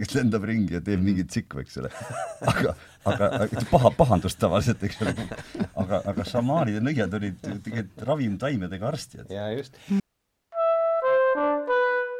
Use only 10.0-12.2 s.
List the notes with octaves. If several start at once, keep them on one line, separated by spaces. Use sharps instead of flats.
E5
C5
D4
B4